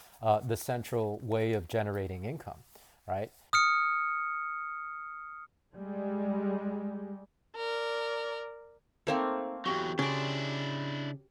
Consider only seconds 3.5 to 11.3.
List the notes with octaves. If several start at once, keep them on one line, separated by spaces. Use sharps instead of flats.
D#6 F6 C#7
G3 G#3
A#4 D5
A3 A#3 C4 D#4 C5 A5
E2 F#3 F#4 G4
C#3 D4 E4 D5 C6